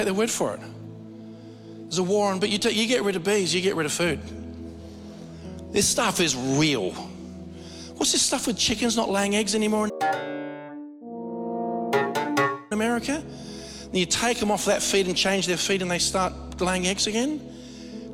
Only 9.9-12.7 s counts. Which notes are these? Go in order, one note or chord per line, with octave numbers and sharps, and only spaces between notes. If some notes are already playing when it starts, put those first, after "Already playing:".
Already playing: A#3 D#4 G4 A#4 C#5
D#3
D3
A2 F3 A#3
C#3
D3
C#3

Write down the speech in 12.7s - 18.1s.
America? and you take them off that feed and change their feed and they start laying eggs again.